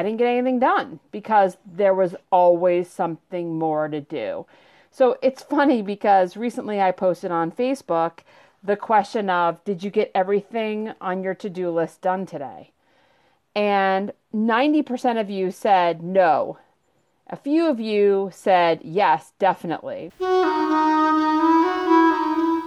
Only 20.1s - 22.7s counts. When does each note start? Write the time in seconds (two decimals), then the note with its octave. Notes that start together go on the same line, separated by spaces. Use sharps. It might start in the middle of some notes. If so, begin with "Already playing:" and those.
20.20 F#4
20.44 D#4
20.68 D#4
21.16 D#4
21.39 E4
21.63 F#4
21.87 E4
22.11 D#4
22.35 E4